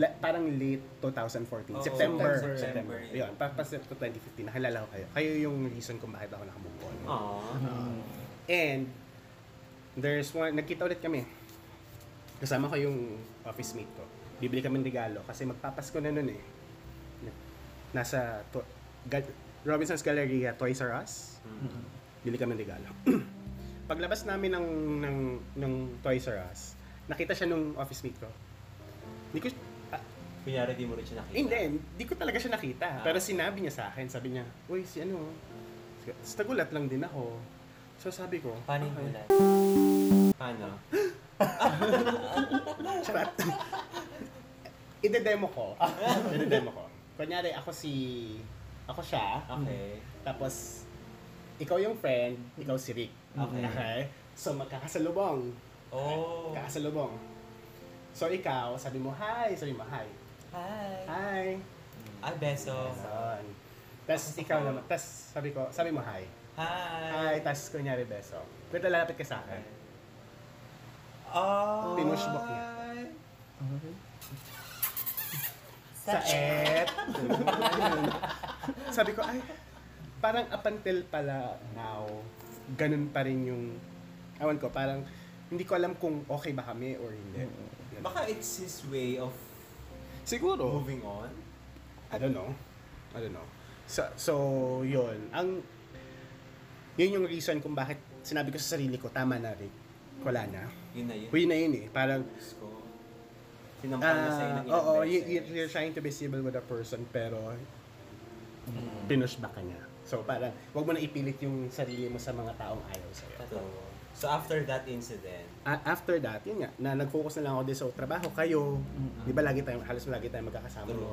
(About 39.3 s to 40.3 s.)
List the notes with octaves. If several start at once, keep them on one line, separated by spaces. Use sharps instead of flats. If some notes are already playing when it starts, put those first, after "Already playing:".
Already playing: F4 G4
G3
D4
G3